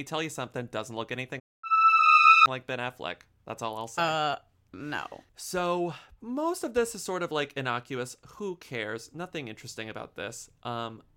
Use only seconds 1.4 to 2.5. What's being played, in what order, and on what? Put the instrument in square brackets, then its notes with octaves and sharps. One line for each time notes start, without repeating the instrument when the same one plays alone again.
[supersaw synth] E6
D#6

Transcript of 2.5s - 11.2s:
like Ben Affleck. That's all I'll say. Uh, no. So most of this is sort of like innocuous. Who cares? Nothing interesting about this. Um,